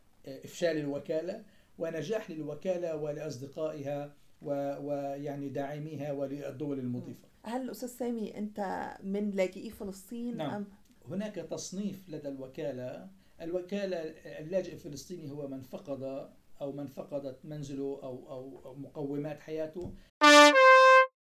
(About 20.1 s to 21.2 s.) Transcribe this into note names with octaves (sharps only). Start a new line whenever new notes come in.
D4
C5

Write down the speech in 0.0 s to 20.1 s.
إفشال الوكالة ونجاح للوكالة ولأصدقائها ويعني داعميها وللدول المضيفة. هل أستاذ سامي أنت من لاجئي فلسطين؟ نعم. أم؟ هناك تصنيف لدى الوكالة. الوكالة اللاجئ الفلسطيني هو من فقد أو من فقدت منزله أو أو مقومات حياته